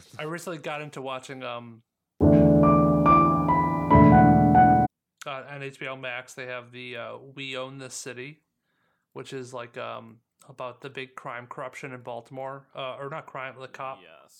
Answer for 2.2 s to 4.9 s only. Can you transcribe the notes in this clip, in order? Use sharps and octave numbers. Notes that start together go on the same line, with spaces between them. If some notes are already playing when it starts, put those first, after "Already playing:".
E2 D3 A3 D4
D6
D6
B5
E1 E2 D3 A3 D4 B5
F#5
F#5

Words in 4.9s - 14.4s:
uh, on HBO Max. They have the uh, "We Own This City," which is like um about the big crime corruption in Baltimore, uh, or not crime, the cop yes.